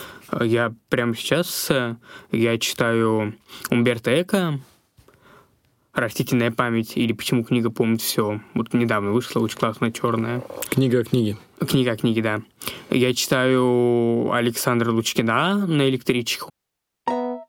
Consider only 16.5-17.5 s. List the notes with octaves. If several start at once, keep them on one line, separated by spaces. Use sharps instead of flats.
B3 E5 A#5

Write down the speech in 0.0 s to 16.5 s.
Я прямо сейчас э, я читаю Умберто Эко, «Растительная память» или «Почему книга помнит все». Вот недавно вышла, очень классная, черная. Книга о книге. Книга о книге, да. Я читаю Александра Лучкина на электричках.